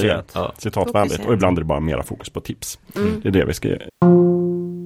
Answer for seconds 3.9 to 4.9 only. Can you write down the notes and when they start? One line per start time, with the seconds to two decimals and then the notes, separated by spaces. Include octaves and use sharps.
4.02 F3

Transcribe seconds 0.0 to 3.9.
grejer. Ja. Citatvänligt. Och ibland är det bara mera fokus på tips. Det är det vi ska